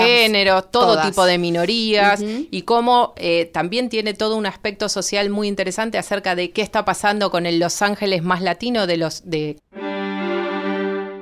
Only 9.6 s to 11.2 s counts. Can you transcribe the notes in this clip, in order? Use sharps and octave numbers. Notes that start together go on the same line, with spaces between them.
G3 D4
F4
G4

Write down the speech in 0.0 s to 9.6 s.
género, todo todas. tipo de minorías, y cómo eh, también tiene todo un aspecto social muy interesante acerca de qué está pasando con el Los Ángeles más latino de los de